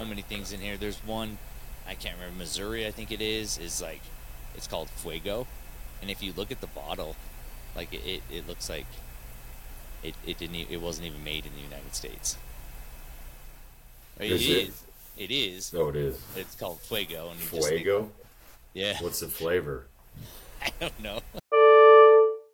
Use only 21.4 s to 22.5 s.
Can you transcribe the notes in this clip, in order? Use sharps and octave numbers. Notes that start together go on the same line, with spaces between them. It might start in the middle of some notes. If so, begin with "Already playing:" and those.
A4 D5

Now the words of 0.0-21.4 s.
many things in here. There's one, I can't remember Missouri. I think it is. Is like, it's called Fuego, and if you look at the bottle, like it, it, it looks like it, it didn't. It wasn't even made in the United States. It Is it? is. It is. Oh, it is. It's called Fuego, and just think- Fuego. yeah, What's the flavor? I don't know.